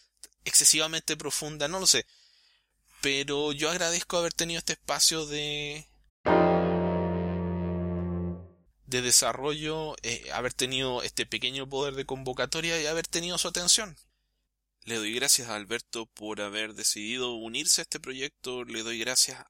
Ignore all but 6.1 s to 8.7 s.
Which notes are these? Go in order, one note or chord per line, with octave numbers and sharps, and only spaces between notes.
A1 F2 G3 D#4 F4 D#5 F5 A#5